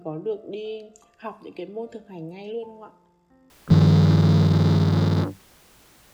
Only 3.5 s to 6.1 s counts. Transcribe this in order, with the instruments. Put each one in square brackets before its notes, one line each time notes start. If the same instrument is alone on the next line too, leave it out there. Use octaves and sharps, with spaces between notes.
[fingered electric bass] G2 D#3 F3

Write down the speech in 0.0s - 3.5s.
có được đi học những cái môn thực hành ngay luôn không ạ?